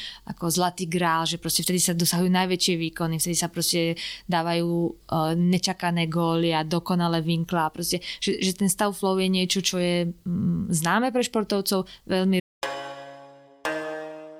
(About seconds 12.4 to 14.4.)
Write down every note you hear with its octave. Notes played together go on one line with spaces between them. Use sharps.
C#3
D#3